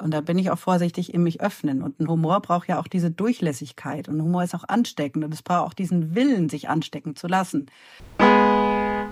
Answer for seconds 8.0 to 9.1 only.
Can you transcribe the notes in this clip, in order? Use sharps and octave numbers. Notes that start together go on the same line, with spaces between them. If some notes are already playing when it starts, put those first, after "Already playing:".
G#3 B3 G#4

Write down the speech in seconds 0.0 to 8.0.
Und da bin ich auch vorsichtig im mich öffnen. Und ein Humor braucht ja auch diese Durchlässigkeit. Und Humor ist auch ansteckend. Und es braucht auch diesen Willen, sich anstecken zu lassen.